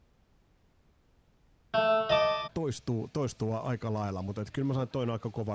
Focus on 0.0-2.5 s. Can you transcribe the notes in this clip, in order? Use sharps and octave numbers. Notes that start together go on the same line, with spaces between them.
A3
D#5 A5 D6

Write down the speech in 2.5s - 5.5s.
toistuu, toistuu aika lailla, mutta et kyllä mä sain toinen aika kova